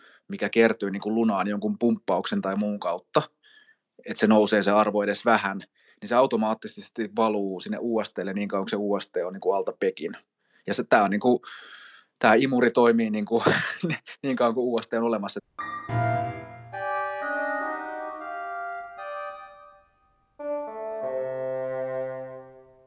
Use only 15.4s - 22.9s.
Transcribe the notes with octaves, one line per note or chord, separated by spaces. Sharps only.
D6 A#6
F1 A#2 E4 F5
G4 D5 G5 G#5
C#4 D4 D#5
D#4 F#4 G4
G4 F5
D5 G5 D#6
D4
A3
C3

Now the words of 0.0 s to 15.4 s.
mikä kertyy niin kuin lunaan jonkun pumppauksen tai muun kautta, että se nousee se arvo edes vähän, niin se automaattisesti valuu sinne USTlle niin kauan kuin se UST on niin kuin alta pekin. Ja se, tämä on niin kuin, tämä imuri toimii niin, kuin, niin kauan kuin UST on olemassa.